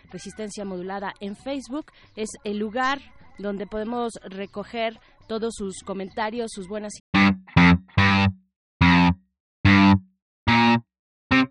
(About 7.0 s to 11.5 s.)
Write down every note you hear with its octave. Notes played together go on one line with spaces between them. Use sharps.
G2
F2
G2
F2
G2
A#2
C3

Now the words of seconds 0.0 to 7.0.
Resistencia Modulada en Facebook, es el lugar donde podemos recoger todos sus comentarios, sus buenas